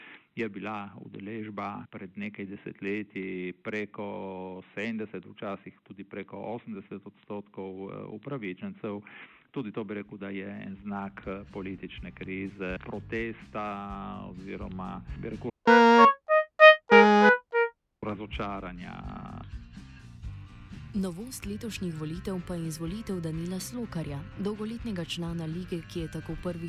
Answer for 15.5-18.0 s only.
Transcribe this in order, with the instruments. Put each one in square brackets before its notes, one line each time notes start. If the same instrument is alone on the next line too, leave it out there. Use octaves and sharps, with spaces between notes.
[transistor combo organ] A#3 [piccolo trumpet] B4
[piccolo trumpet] C#5
D#5
D#5
[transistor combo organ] G#3 [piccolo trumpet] A#4
[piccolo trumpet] B4
A#4